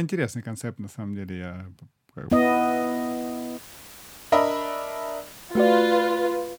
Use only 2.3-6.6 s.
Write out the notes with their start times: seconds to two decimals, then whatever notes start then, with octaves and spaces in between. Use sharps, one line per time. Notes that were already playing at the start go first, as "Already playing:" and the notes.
2.31 B3 E4 D#5
4.32 D4 A#4 D#5 E5 B5
5.55 A3 F4 F#4 B4 D5